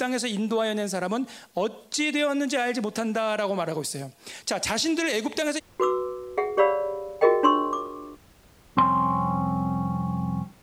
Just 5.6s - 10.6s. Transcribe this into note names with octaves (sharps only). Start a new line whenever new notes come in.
F#4 B4 D6 E6
G#4 E5 F#5
G4 C#5 D5 F5 B5 E6
F4 F#4 G#4 A#4 D#5 G5
D4 C#5 C6 C#6 E6
D6
C2 F2 C4 C#4 C6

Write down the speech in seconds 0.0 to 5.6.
땅에서 인도하여 낸 사람은 어찌 되었는지 알지 못한다라고 말하고 있어요. 자, 자신들을 애굽 땅에서